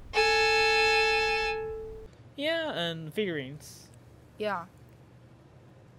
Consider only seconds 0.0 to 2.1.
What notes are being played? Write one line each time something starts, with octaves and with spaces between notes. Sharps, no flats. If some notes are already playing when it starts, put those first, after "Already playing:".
A4 G#5